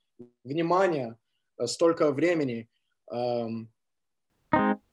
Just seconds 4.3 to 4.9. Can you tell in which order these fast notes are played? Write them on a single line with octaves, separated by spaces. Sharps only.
D#4 C4 G#3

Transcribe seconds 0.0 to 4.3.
внимания э, столько времени. Э,